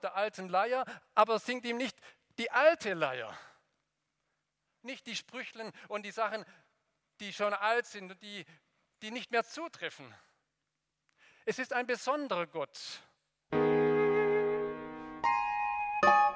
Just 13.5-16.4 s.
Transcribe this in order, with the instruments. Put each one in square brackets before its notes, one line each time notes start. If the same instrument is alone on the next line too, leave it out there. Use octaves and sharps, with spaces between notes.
[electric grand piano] D#3 B3 [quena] G#4
[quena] G#5 [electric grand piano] A#5 C6 C7
[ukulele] D5 G#5 [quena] C#6 [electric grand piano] D#6